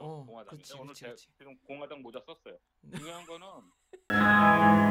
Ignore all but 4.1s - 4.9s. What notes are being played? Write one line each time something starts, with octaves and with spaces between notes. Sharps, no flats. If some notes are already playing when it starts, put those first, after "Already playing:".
Already playing: G#2 E6 G#6
G#3
E3
G#2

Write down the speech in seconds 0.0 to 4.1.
어, 공화당이. 그치, 오늘 그치, 제, 그치. 지금 공화당 모자 썼어요. 중요한 거는